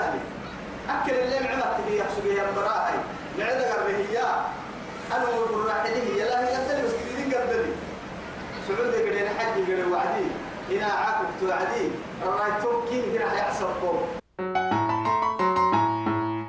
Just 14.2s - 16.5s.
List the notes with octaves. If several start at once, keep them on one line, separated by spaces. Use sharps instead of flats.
F#3
F#5 G#5
A2 G#5 A#5
A5 B5
A3 A#5 C6
B5 C#6
F#3 A#5 C6
A#5 C6
A2 G#5 A#5
A2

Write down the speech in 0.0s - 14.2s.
أهلي أكل اللي معنا تبي يحسب يا براهي معدة قرهية أنا أقول راحله يا لا هي قدري بس كذي قدري سعود قدري حد قدري وعدي. هنا عاقب توعدي رايتم كين هنا حيحسب بور